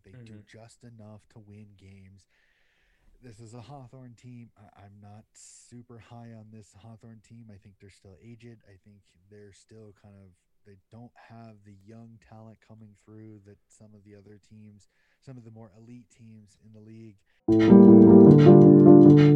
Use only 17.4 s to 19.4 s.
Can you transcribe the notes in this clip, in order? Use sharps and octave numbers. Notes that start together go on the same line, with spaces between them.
A2
G3 A#3
A2
G3 A#3
D3
G3 D4 F4
D3
G3 D4 F4
D3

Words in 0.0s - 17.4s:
They do Mhm. just enough to win games. This is a Hawthorn team. I- I'm not super high on this Hawthorn team. I think they're still aged. I think they're still kind of they don't have the young talent coming through that some of the other teams, some of the more elite teams in the league